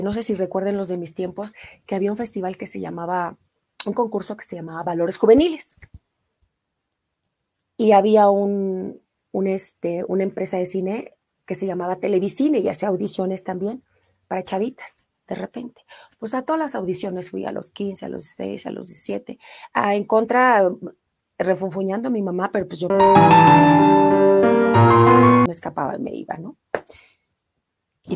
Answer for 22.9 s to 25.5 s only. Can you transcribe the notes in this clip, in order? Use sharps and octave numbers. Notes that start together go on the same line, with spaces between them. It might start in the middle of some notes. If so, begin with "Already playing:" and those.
Already playing: G3
A#5
E3 G#5
A5
D3 A5
G3
G3
A#3
A#2 A#5
C6
B3 C6
C#6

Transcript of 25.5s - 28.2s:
me escapaba y me iba, ¿no? Y